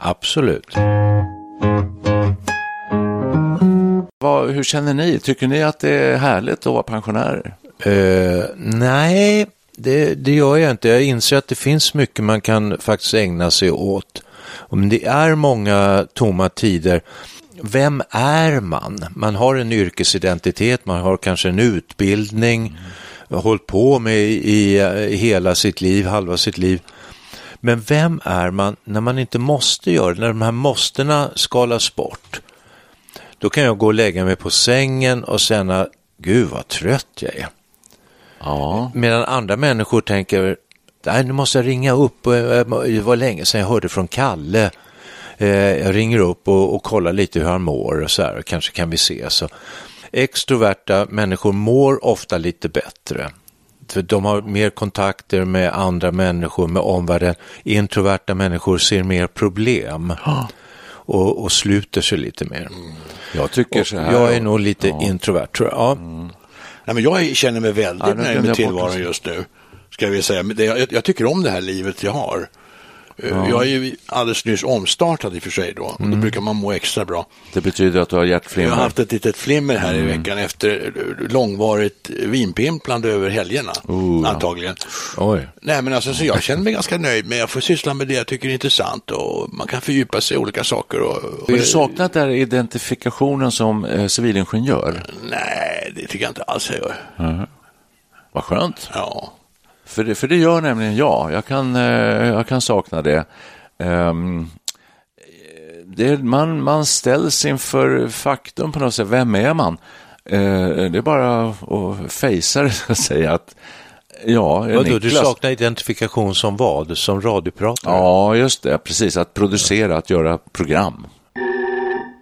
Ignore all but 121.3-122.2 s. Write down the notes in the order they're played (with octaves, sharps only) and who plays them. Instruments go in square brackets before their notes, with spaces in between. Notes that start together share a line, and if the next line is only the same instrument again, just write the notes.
[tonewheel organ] B3 F#4 G4 G5 A#5 A6